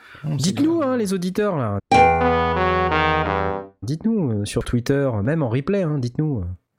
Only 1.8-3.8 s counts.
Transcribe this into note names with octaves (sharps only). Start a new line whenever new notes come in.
E2 G5
B3
F#3
D#3
G2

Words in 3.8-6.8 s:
Dites-nous euh, sur Twitter, même en replay, hein, dites-nous.